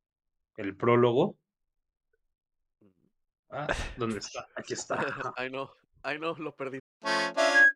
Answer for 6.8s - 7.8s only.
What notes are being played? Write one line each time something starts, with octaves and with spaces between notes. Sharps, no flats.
F3 A3 C#4
C#4 D4 F4 E5
G#6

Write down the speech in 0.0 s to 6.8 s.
el prólogo. Ah, ¿dónde está? Aquí está. Ay, no. Ay, no, lo perdí.